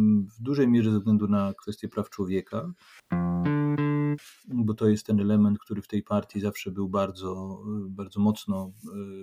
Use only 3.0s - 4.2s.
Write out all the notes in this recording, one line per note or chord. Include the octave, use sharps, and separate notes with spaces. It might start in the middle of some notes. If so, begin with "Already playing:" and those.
F2
D3
D3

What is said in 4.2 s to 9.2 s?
bo to jest ten element, który w tej partii zawsze był bardzo, bardzo mocno